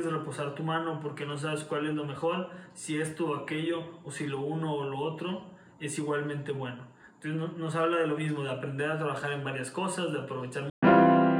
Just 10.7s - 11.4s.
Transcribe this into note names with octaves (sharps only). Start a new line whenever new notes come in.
E3 G3 C4 F4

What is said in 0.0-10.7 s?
de reposar tu mano porque no sabes cuál es lo mejor, si esto o aquello o si lo uno o lo otro es igualmente bueno. Entonces nos habla de lo mismo, de aprender a trabajar en varias cosas, de aprovechar